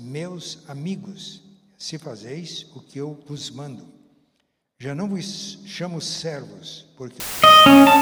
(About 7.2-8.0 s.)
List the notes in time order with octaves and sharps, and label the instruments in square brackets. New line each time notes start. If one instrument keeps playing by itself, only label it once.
[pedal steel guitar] D#5
C#4
A5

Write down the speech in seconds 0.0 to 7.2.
meus amigos se fazeis o que eu vos mando. Já não vos chamo servos, porque